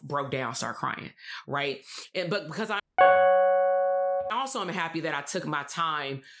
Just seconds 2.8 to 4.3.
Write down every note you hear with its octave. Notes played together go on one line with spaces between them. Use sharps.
C#5 F#5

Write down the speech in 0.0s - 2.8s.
broke down, start crying, right? And, but because I